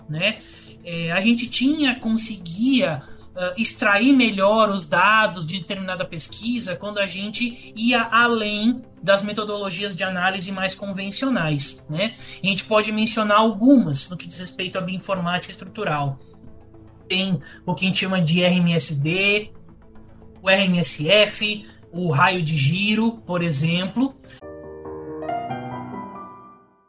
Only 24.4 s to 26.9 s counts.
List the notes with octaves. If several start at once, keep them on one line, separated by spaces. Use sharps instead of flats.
D#2 D5
D#2
D#2
D#3
D#5
B1 F5
B2 G5
B1 B5
G3 B5
D6